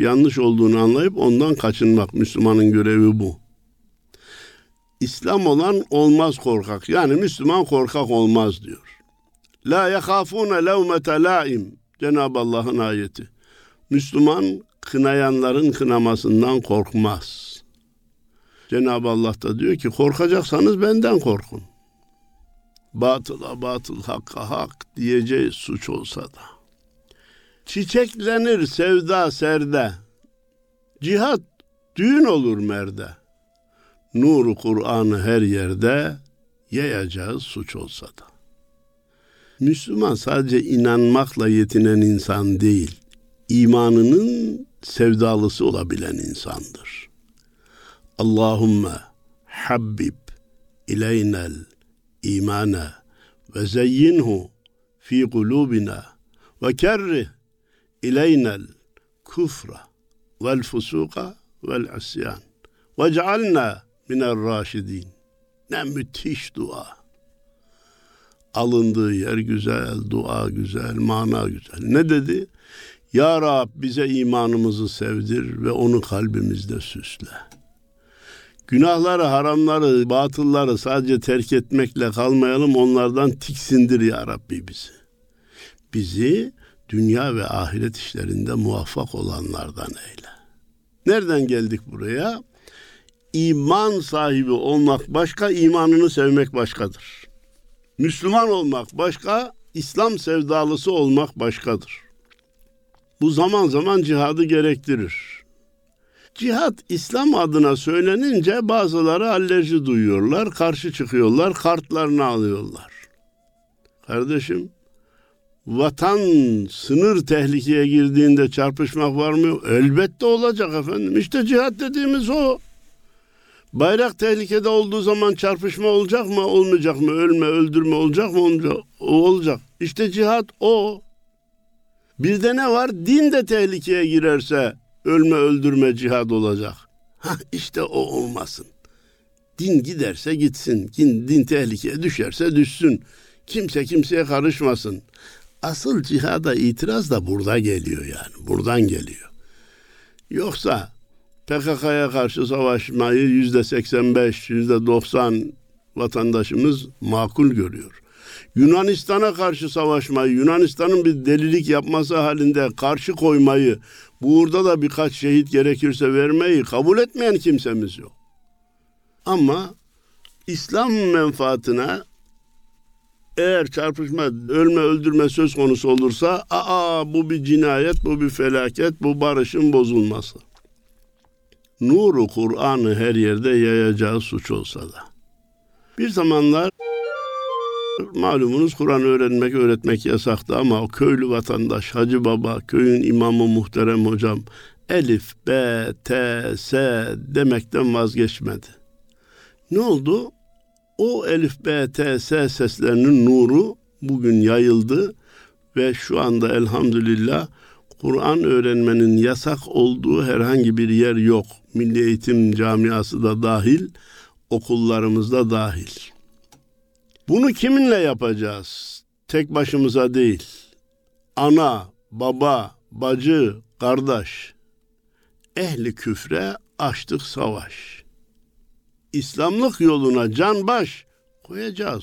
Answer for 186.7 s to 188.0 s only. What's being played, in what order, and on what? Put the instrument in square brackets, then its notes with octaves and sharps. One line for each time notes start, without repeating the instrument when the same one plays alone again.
[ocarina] A#4 [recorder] G5
[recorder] G5
F6
[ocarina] D5
[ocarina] C5 [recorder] D6
[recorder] D6
[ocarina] A#4 [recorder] C6
[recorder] D6
D6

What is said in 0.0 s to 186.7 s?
yanlış olduğunu anlayıp ondan kaçınmak Müslümanın görevi bu. İslam olan olmaz korkak. Yani Müslüman korkak olmaz diyor. La yahafune levmete laim. Cenab-ı Allah'ın ayeti. Müslüman kınayanların kınamasından korkmaz. Cenab-ı Allah da diyor ki korkacaksanız benden korkun. Batıla batıl, hakka hak diyeceği suç olsa da. Çiçeklenir sevda serde. Cihat düğün olur merde. Nuru Kur'an'ı her yerde yayacağız suç olsa da. Müslüman sadece inanmakla yetinen insan değil, imanının sevdalısı olabilen insandır. Allahümme habbib ileynel imane ve zeyyinhu fi kulubina ve kerrih ileynel kufra vel fusuka vel isyan ve cealna minel raşidin. Ne müthiş dua. Alındığı yer güzel, dua güzel, mana güzel. Ne dedi? Ya Rab bize imanımızı sevdir ve onu kalbimizde süsle. Günahları, haramları, batılları sadece terk etmekle kalmayalım, onlardan tiksindir ya Rabbi bizi. Bizi dünya ve ahiret işlerinde muvaffak olanlardan eyle. Nereden geldik buraya? İman sahibi olmak başka, imanını sevmek başkadır. Müslüman olmak başka, İslam sevdalısı olmak başkadır. Bu zaman zaman cihadı gerektirir. Cihat İslam adına söylenince bazıları alerji duyuyorlar, karşı çıkıyorlar, kartlarını alıyorlar. Kardeşim, vatan sınır tehlikeye girdiğinde çarpışmak var mı? Elbette olacak efendim. İşte cihat dediğimiz o. Bayrak tehlikede olduğu zaman çarpışma olacak mı, olmayacak mı? Ölme, öldürme olacak mı? Olmayacak. O olacak. İşte cihat o. Bir de ne var? Din de tehlikeye girerse ölme, öldürme cihad olacak. Ha işte o olmasın. Din giderse gitsin. Din, din tehlikeye düşerse düşsün. Kimse kimseye karışmasın. Asıl cihada itiraz da burada geliyor yani. Buradan geliyor. Yoksa PKK'ya karşı savaşmayı yüzde 85, yüzde 90 vatandaşımız makul görüyor. Yunanistan'a karşı savaşmayı, Yunanistan'ın bir delilik yapması halinde karşı koymayı, burada da birkaç şehit gerekirse vermeyi kabul etmeyen kimsemiz yok. Ama İslam menfaatine eğer çarpışma, ölme, öldürme söz konusu olursa aa bu bir cinayet, bu bir felaket, bu barışın bozulması. Nuru Kur'an'ı her yerde yayacağı suç olsa da. Bir zamanlar